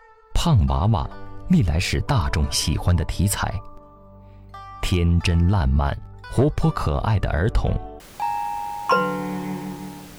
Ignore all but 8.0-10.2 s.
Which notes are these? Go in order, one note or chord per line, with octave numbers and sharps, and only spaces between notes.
G#5 A#5
D3 F#3 B4 B5 C6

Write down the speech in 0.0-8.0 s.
胖娃娃历来是大众喜欢的题材。天真烂漫、活泼可爱的儿童，